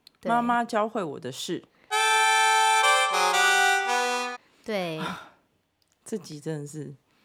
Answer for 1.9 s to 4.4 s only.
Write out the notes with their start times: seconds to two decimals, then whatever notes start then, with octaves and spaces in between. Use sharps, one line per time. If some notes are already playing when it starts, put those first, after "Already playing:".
1.93 A4 G5
2.83 C5 D5 G5
3.13 F#3 G#4
3.33 G4 F#5
3.88 B3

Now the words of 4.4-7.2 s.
对，这集真的是